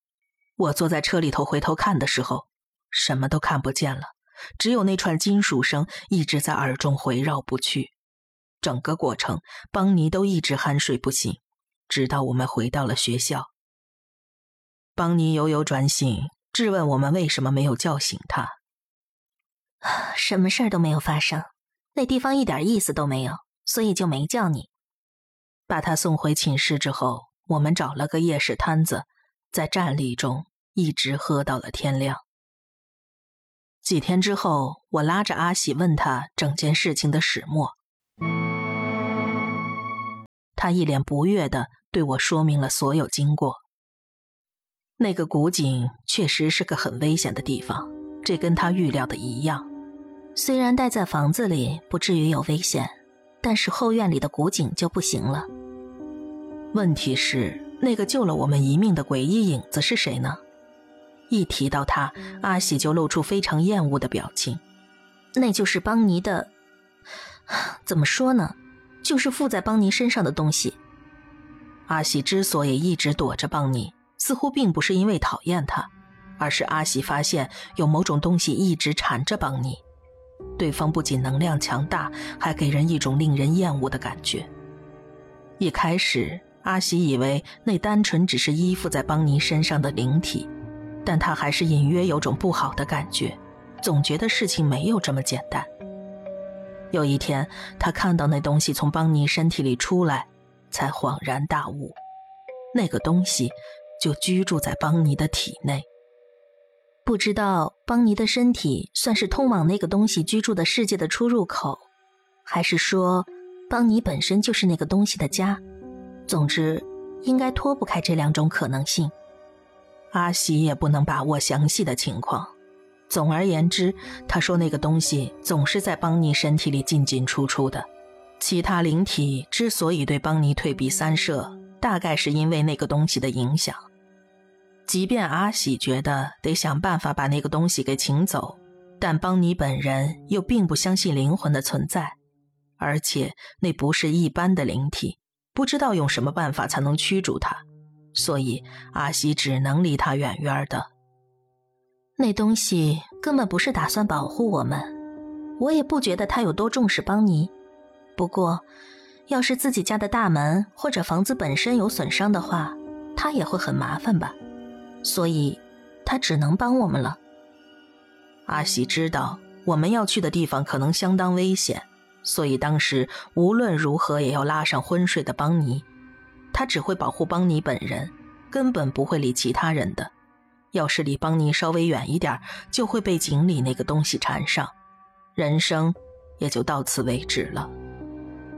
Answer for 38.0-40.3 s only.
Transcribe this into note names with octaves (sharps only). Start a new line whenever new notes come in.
A2 E3 A3 B3 C#6